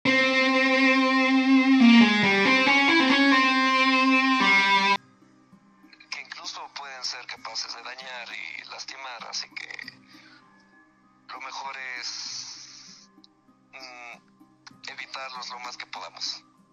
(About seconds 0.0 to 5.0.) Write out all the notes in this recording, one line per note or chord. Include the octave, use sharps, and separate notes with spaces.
C4
A#3
G#3
G3
C4
C#4
E4
C4
C#4
C4
G3